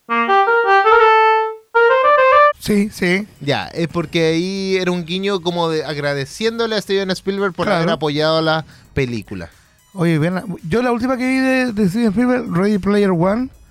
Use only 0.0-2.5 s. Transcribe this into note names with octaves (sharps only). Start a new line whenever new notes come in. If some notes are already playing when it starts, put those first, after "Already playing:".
A#3
G4
A#4
G4
A4
A#4
A4
A#4
C5
D5
C5
D5